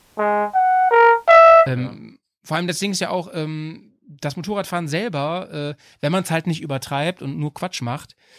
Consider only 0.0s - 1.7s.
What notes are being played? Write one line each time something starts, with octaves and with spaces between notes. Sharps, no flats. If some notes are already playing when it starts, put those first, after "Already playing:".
G#3
F#5
A#4
E5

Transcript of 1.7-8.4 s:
ähm, Vor allem das Ding ist ja auch, ähm, das Motorradfahren selber, äh, wenn man es halt nicht übertreibt und nur Quatsch macht,